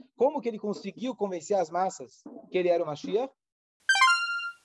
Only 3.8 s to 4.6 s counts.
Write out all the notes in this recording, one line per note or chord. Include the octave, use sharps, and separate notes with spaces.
G6
G5
C6
F6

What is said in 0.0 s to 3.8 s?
Como que ele conseguiu convencer as massas que ele era o Mashiach?